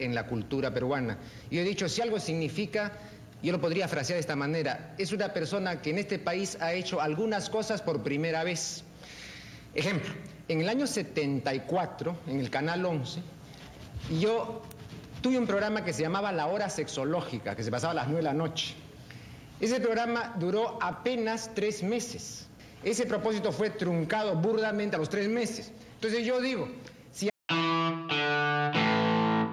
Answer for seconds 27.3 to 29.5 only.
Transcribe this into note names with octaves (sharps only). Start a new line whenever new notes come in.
E3
D3
A2 E3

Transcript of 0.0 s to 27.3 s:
en la cultura peruana. Yo he dicho, si algo significa, yo lo podría frasear de esta manera, es una persona que en este país ha hecho algunas cosas por primera vez. Ejemplo, en el año 74, en el Canal 11, yo tuve un programa que se llamaba La Hora Sexológica, que se pasaba a las 9 de la noche. Ese programa duró apenas tres meses. Ese propósito fue truncado burdamente a los tres meses. Entonces yo digo, si